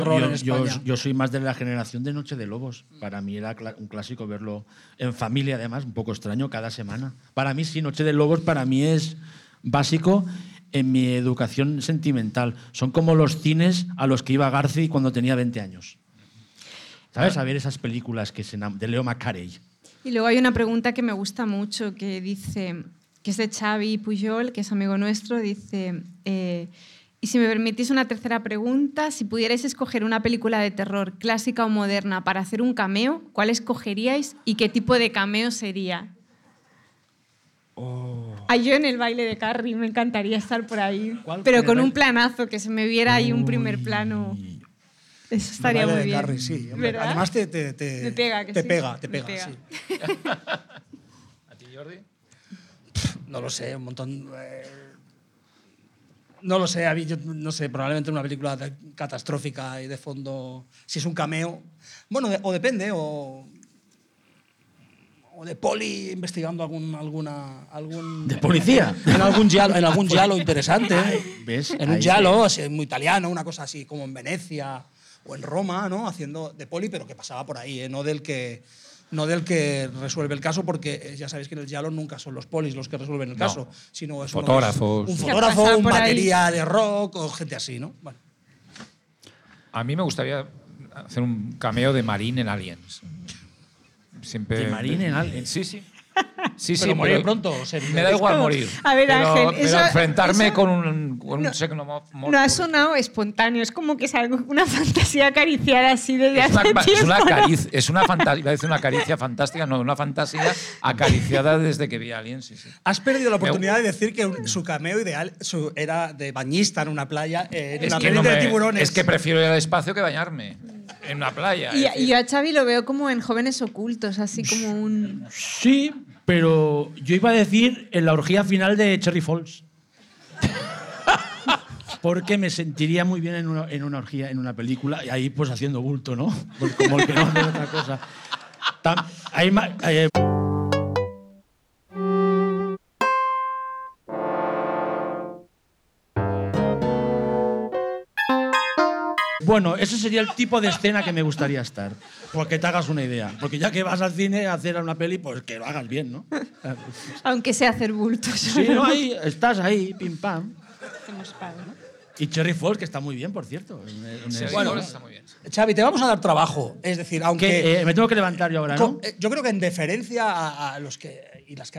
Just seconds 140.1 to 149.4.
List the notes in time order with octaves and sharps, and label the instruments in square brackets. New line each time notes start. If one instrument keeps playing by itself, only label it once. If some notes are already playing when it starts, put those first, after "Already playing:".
[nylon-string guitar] G2 [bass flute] D3 [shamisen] F#4 C5 F#5
[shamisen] C#5
B4
[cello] F#3 G4
[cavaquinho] C5
[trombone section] A2 D3 D#3 F3
[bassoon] E2 [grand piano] G2
[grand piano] C#2 A#4 [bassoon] G#2 [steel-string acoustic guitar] G#3 C4 D#5
[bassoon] B2 [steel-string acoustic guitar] A3 B3 A4
[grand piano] F#4 C5
[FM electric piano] G#5 A5 G#6
C4 A5
C5 A5 A#5 D#6 G#6
D#4 F4
D#5 B5 C6 G#6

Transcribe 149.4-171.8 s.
bueno, ese sería el tipo de escena que me gustaría estar. Porque te hagas una idea. Porque ya que vas al cine a hacer una peli, pues que lo hagas bien, ¿no? Aunque sea hacer bultos. Sí, no, ahí estás ahí, pim pam. Hacemos ¿no? Y Cherry Falls, que está muy bien, por cierto. Sí, en- bueno, está muy bien. Xavi, te vamos a dar trabajo. Es decir, aunque. que, eh, me tengo que levantar yo ahora, ¿no? eh, Yo creo que en deferencia a, a los que y las que